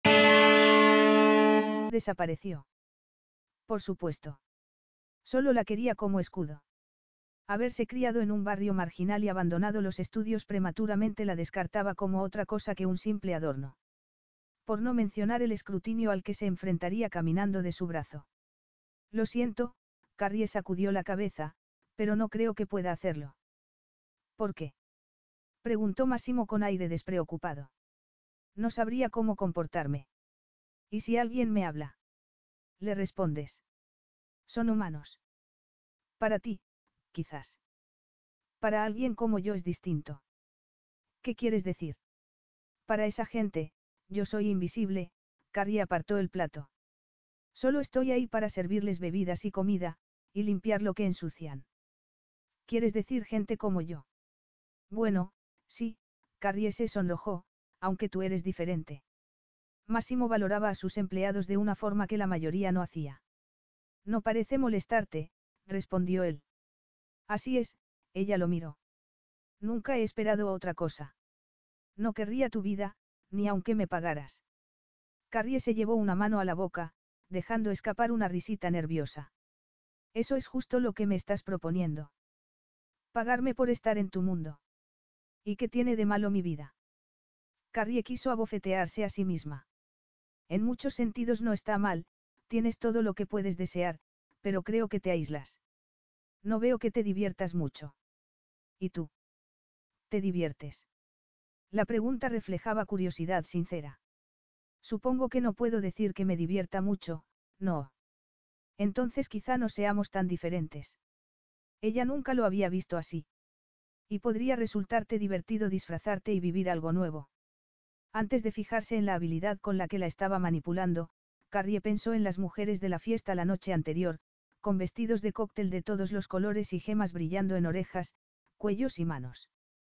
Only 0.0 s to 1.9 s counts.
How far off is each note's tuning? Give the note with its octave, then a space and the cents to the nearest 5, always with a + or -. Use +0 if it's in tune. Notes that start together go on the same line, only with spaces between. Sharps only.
A3 -40 D4 -20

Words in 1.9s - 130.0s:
desapareció. Por supuesto. Solo la quería como escudo. Haberse criado en un barrio marginal y abandonado los estudios prematuramente la descartaba como otra cosa que un simple adorno. Por no mencionar el escrutinio al que se enfrentaría caminando de su brazo. Lo siento, Carrie sacudió la cabeza, pero no creo que pueda hacerlo. ¿Por qué? Preguntó Máximo con aire despreocupado. No sabría cómo comportarme. ¿Y si alguien me habla? Le respondes. Son humanos. Para ti, quizás. Para alguien como yo es distinto. ¿Qué quieres decir? Para esa gente, yo soy invisible, Carrie apartó el plato. Solo estoy ahí para servirles bebidas y comida, y limpiar lo que ensucian. ¿Quieres decir gente como yo? Bueno, sí, Carrie se sonrojó, aunque tú eres diferente. Máximo valoraba a sus empleados de una forma que la mayoría no hacía. No parece molestarte, respondió él. Así es, ella lo miró. Nunca he esperado otra cosa. No querría tu vida, ni aunque me pagaras. Carrie se llevó una mano a la boca, dejando escapar una risita nerviosa. Eso es justo lo que me estás proponiendo. Pagarme por estar en tu mundo. ¿Y qué tiene de malo mi vida? Carrie quiso abofetearse a sí misma. En muchos sentidos no está mal, tienes todo lo que puedes desear, pero creo que te aíslas. No veo que te diviertas mucho. ¿Y tú? ¿Te diviertes? La pregunta reflejaba curiosidad sincera. Supongo que no puedo decir que me divierta mucho, no. Entonces quizá no seamos tan diferentes. Ella nunca lo había visto así. Y podría resultarte divertido disfrazarte y vivir algo nuevo. Antes de fijarse en la habilidad con la que la estaba manipulando, Carrie pensó en las mujeres de la fiesta la noche anterior, con vestidos de cóctel de todos los colores y gemas brillando en orejas, cuellos y manos.